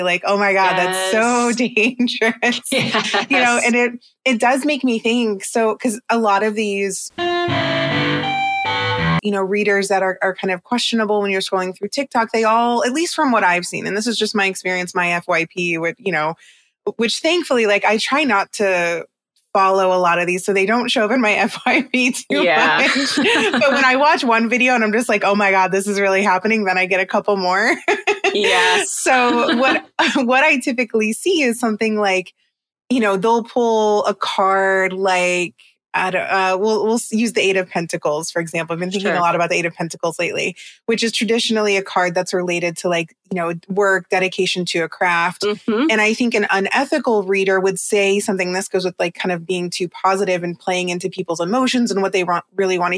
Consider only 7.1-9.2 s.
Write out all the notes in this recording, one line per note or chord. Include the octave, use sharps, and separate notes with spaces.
F4
C#3 E4
D3 B3
G5
B4 A5
E2